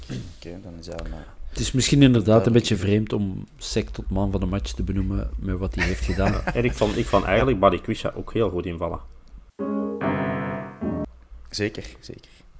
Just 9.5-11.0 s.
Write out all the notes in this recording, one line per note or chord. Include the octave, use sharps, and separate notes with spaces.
G#3 C#4
G#4 A#4
G1 F#2 C3 D#3 E5 A#5
E1 B1 A3 D#4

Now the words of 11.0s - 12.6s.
Zeker, zeker.